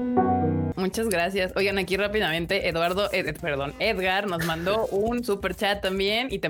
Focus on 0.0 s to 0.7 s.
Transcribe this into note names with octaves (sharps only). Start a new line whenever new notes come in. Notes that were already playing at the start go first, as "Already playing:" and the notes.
Already playing: B3
F#2 F#4
D#3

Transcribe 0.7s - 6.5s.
Muchas gracias. Oigan, aquí rápidamente, Eduardo, Ed- perdón, Edgar nos mandó un super chat también y te